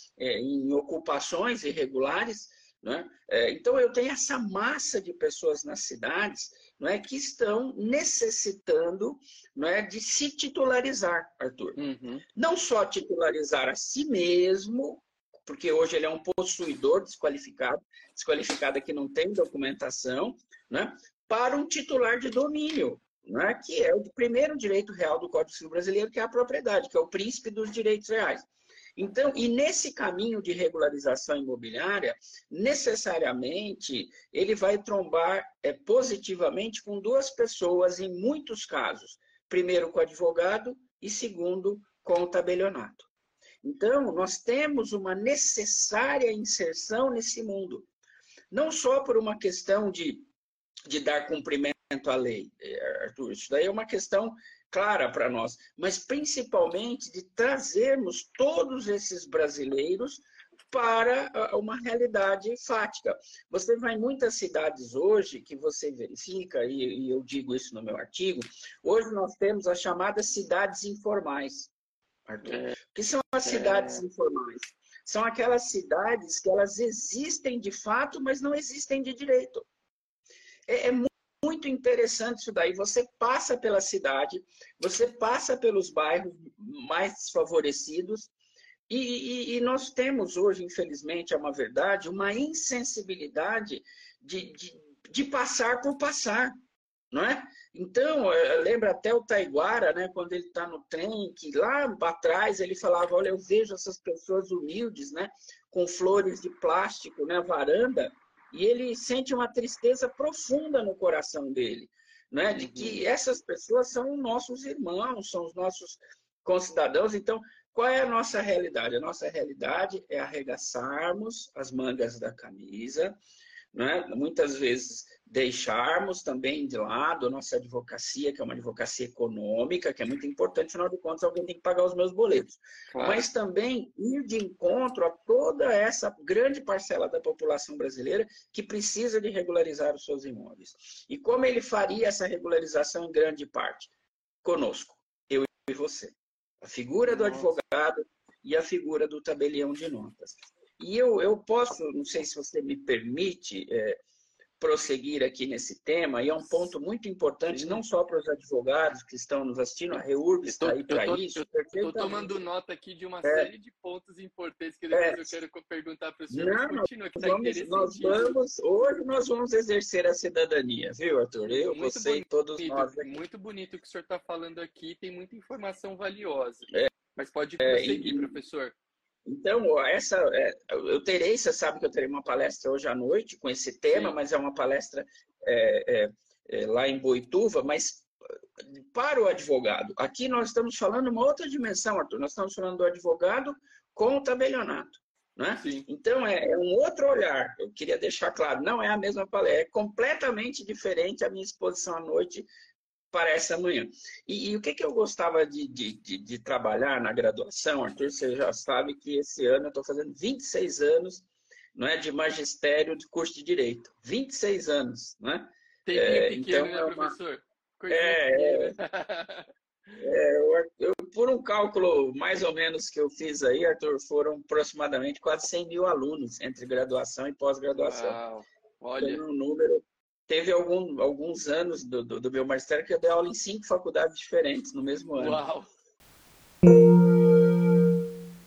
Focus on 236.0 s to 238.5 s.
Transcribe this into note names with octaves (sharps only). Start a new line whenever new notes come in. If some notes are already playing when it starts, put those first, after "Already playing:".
F3 A#4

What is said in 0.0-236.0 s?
é, em ocupações irregulares, né? É, então, eu tenho essa massa de pessoas nas cidades não é, que estão necessitando não é, de se titularizar, Arthur. Uhum. Não só titularizar a si mesmo, porque hoje ele é um possuidor desqualificado, desqualificado que não tem documentação, né, para um titular de domínio, né, que é o primeiro direito real do Código Civil Brasileiro, que é a propriedade, que é o príncipe dos direitos reais. Então, e nesse caminho de regularização imobiliária, necessariamente ele vai trombar é, positivamente com duas pessoas em muitos casos. Primeiro com o advogado e segundo com o tabelionato. Então, nós temos uma necessária inserção nesse mundo. Não só por uma questão de, de dar cumprimento à lei, é, Arthur, isso daí é uma questão clara para nós, mas principalmente de trazermos todos esses brasileiros para ah, uma realidade fática. Você vai em muitas cidades hoje que você verifica, e, eu digo isso no meu artigo, hoje nós temos as chamadas cidades informais. Arthur. É. O que são as cidades é. informais? São aquelas cidades que elas existem de fato, mas não existem de direito. É, é muito interessante isso daí. Você passa pela cidade, você passa pelos bairros mais desfavorecidos, e, e, e nós temos hoje, infelizmente, é uma verdade, uma insensibilidade de, de, de passar por passar, não é? Então, eh, lembra até o Taiguara, né, quando ele está no trem, que lá atrás ele falava, olha, eu vejo essas pessoas humildes, né, com flores de plástico na varanda, e ele sente uma tristeza profunda no coração dele, né? de que uhum. essas pessoas são nossos irmãos, são os nossos concidadãos. Então, qual é a nossa realidade? A nossa realidade é arregaçarmos as mangas da camisa, né? muitas vezes deixarmos também de lado a nossa advocacia, que é uma advocacia econômica, que é muito importante, afinal de contas, alguém tem que pagar os meus boletos. Claro. Mas também ir de encontro a toda essa grande parcela da população brasileira que precisa de regularizar os seus imóveis. E como ele faria essa regularização em grande parte? Conosco, eu e você. A figura do advogado e a figura do tabelião de notas. E eu, eu posso, não sei se você me permite, é, prosseguir aqui nesse tema, e é um ponto muito importante, não só para os advogados que estão nos assistindo, a REURB está aí para isso. Estou tomando nota aqui de uma é, série de pontos importantes que depois é, eu quero perguntar para o senhor. Não, Continua, que tá vamos, nós vamos, hoje nós vamos exercer a cidadania, viu, Arthur? Eu, muito você bonito, e todos nós. Aqui. Muito bonito o que o senhor está falando aqui, tem muita informação valiosa. É, Mas pode é, prosseguir, e, professor. Então, essa, é, eu terei, você sabe que eu terei uma palestra hoje à noite com esse tema, Sim. mas é uma palestra é, é, é, lá em Boituva, mas para o advogado, aqui nós estamos falando uma outra dimensão, Arthur, nós estamos falando do advogado com o tabelionato. Né? Então, é, é, um outro olhar. Eu queria deixar claro, não é a mesma palestra, é completamente diferente a minha exposição à noite para essa manhã. E, e o que, que eu gostava de, de, de, de, trabalhar na graduação, Arthur, você já sabe que esse ano eu estou fazendo 26 anos não é, de magistério de curso de Direito. 26 anos, né? Tem é, pequeno, então, né, é uma... professor? é, é, é eu, eu, por um cálculo mais ou menos que eu fiz aí, Arthur, foram aproximadamente quase 100 mil alunos entre graduação e pós-graduação. Olha. Então, um número teve algum, alguns anos do, do, do, meu magistério que eu dei aula em cinco faculdades diferentes no mesmo ano. Uau!